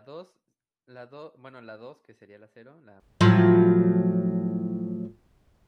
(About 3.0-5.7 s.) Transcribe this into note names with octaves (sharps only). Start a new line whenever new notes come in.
A2 F3 F#3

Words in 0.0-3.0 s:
2, la 2, bueno, la 2, que sería la 0, la